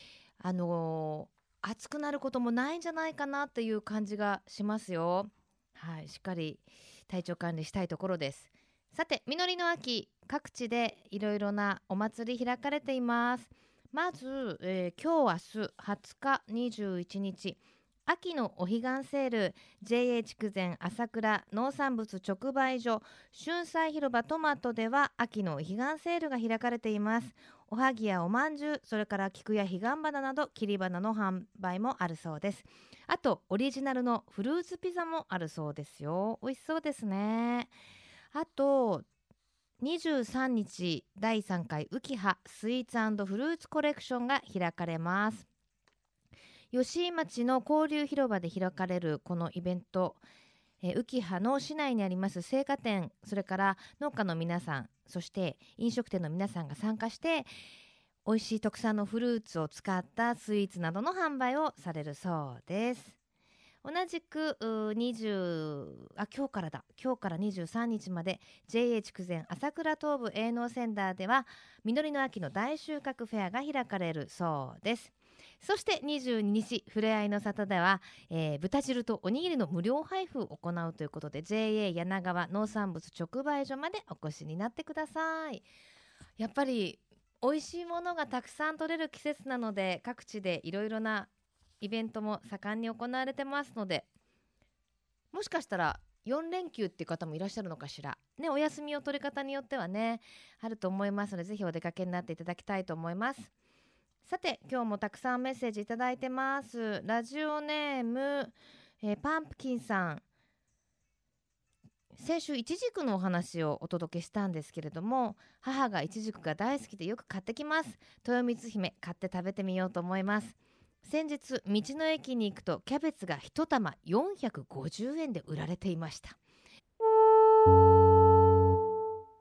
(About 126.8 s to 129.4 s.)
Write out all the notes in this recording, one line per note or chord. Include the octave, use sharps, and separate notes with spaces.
A4
F#2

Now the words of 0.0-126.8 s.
あの暑くなることもないんじゃないかなっていう感じがしますよ。はいしっかり体調管理したいところです。さて実りの秋各地でいろいろなお祭り開かれています。まず、えー、今日明日20日21日 秋のお彼岸セール JA 筑前朝倉農産物直売所春菜広場トマトでは秋のお彼岸セールが開かれています。おはぎやおまんじゅうそれから菊や彼岸花など切り花の販売もあるそうです。あとオリジナルのフルーツピザもあるそうですよ。美味しそうですね。あと 23日第3回浮葉スイーツフルーツコレクションが開かれます。吉井町の交流広場で開かれるこのイベント。え浮葉の市内にあります青果店それから農家の皆さんそして飲食店の皆さんが参加して美味しい特産のフルーツを使ったスイーツなどの販売をされるそうです。同じく20あ今日からだ。今日から23日まで JA 筑前朝倉東部営農センターでは 実りの秋の大収穫フェアが開かれるそうです。そして22日ふれあいの里では、えー、豚汁とおにぎりの無料配布を行うということで JA 柳川農産物直売所までお越しになってください。やっぱり美味しいものがたくさん取れる季節なので各地でいろいろなイベントも盛んに行われてますので もしかしたら4連休っていう方もいらっしゃるのかしら。ねお休みを取り方によってはねあると思いますのでぜひお出かけになっていただきたいと思います。さて今日もたくさんメッセージいいてます。ラジオネーム、えー、パンプキンさん。先週いちじくのお話をお届けしたんですけれども母がいちじくが大好きでよく買ってきます。豊光姫買って食べてみようと思います。先日道の駅に行くとキャベツが1玉450円で売られていました。